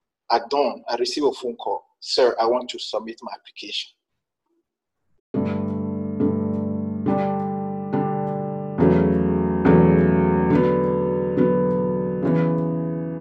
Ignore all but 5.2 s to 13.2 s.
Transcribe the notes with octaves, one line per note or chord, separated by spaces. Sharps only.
G2 D3 A3
G2 D3 A3
D3 G3 D4
D3 G3 D4
E2 C#3 F#3 A3
E2 C#3 F#3 A3
D3 F#3 B3
D3 F#3 B3
C#3 E3 B3